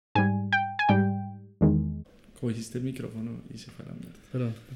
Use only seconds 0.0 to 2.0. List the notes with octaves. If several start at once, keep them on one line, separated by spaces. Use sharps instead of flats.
G#2 G3 G#5
G5
G#5
G#2 G3 G5
E2 D#3 G#3